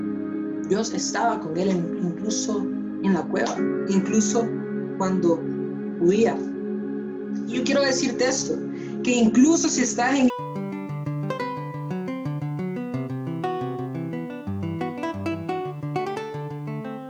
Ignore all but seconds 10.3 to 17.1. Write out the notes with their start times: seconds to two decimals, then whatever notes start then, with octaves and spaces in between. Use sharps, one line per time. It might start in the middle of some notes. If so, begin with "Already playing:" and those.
Already playing: B4
10.39 D3
10.56 G3
10.72 D4
10.89 D3
11.06 D3
11.23 G3
11.30 C5
11.40 C4 B4
11.57 D3
11.74 D3
11.91 F#3
12.08 C4
12.25 D3
12.42 D3
12.59 F#3
12.76 B3
12.94 C3
13.10 C3
13.27 E3
13.44 B3 F#4
13.61 C3
13.79 C3
13.95 E3
14.13 B3
14.30 D4
14.47 G2
14.63 E3
14.81 B3 F#4
14.98 D4
15.03 E4
15.14 G2
15.26 E4
15.32 E3
15.49 D4 F#4
15.65 D3
15.83 D3
15.96 A3 F#4
16.06 G4
16.16 D4 A4
16.34 D3
16.50 D3
16.67 A3
16.85 C4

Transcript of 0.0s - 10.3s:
Dios estaba con él incluso en la cueva, incluso cuando huía. Yo quiero decirte esto, que incluso si estás en